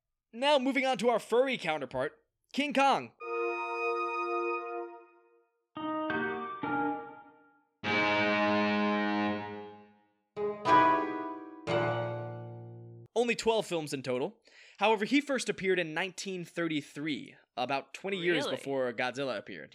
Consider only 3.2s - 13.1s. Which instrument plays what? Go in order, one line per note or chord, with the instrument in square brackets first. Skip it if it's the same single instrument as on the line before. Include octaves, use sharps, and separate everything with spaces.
[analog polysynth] F4 A#4 [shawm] D#6
[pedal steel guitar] D#4
A#3 F#4 G4 G6
D6
D4 A#4 D#5 G#5 F6
[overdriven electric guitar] G#2 G#3
[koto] G#3
B3 D#4 E4 G4 B4 C#5
A#2 F3 A#3 F#5